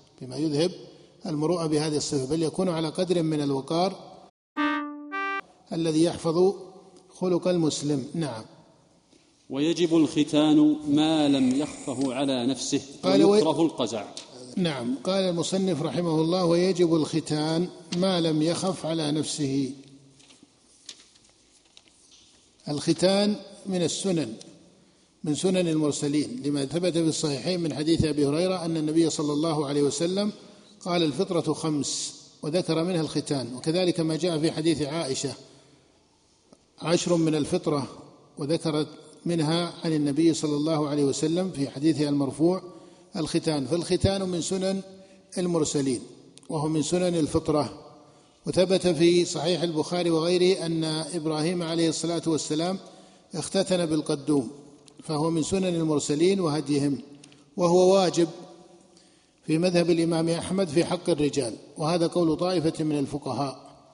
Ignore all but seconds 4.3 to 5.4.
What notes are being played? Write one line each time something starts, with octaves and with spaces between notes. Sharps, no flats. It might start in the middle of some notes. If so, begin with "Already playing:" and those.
D4 D#4
G4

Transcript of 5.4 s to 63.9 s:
الذي يحفظ خلق المسلم. نعم. ويجب الختان ما لم يخفه على نفسه قال ويكره القزع. نعم قال المصنف رحمه الله ويجب الختان ما لم يخف على نفسه. الختان من السنن من سنن المرسلين لما ثبت في الصحيحين من حديث أبي هريرة أن النبي صلى الله عليه وسلم قال الفطرة خمس وذكر منها الختان. وكذلك ما جاء في حديث عائشة عشر من الفطرة وذكرت منها عن النبي صلى الله عليه وسلم في حديثها المرفوع الختان فالختان من سنن المرسلين وهو من سنن الفطرة. وثبت في صحيح البخاري وغيره أن إبراهيم عليه الصلاة والسلام اختتن بالقدوم فهو من سنن المرسلين وهديهم وهو واجب في مذهب الإمام أحمد في حق الرجال. وهذا قول طائفة من الفقهاء.